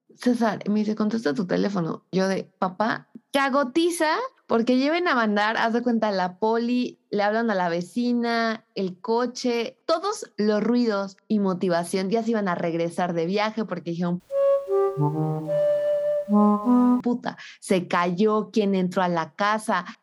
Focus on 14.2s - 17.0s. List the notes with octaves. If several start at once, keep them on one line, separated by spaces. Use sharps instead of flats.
C#5
G4
D3
D#3
D5
G#3
B3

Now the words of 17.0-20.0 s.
puta, se cayó, quien entró a la casa,